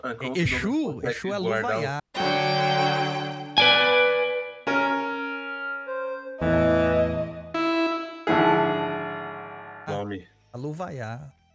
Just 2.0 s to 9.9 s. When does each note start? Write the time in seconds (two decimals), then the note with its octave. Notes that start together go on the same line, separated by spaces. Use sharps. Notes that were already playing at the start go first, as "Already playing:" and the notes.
2.15 D3 F#3 G5
3.58 B4 D5 G#5
4.67 C#4 A#4 F6
5.86 C5
6.42 E2 A2 E3 D#5
7.54 E4
8.27 G#1 D3 F3 E4 G#4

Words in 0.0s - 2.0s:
Ah, como Exu, Exu é guardar Luvaiá.